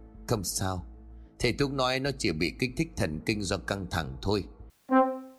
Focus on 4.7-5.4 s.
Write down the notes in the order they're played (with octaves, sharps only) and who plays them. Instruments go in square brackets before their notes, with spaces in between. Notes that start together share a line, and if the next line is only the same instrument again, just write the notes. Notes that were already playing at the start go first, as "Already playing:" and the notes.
[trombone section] C4